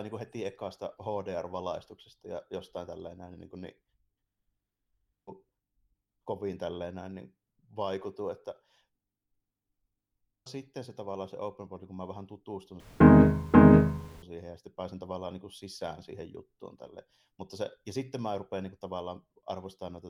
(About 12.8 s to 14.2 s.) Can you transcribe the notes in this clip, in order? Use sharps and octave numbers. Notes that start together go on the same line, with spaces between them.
E2 C3 D#3 G#3
E2 C3 D#3 G#3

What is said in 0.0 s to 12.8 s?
niin heti ekasta HDR-valaistuksesta ja jostain tälleen näin, niin, kuin, niin kovin tälleen näin niin vaikutu, että sitten se tavallaan se open world, kun mä vähän tutustun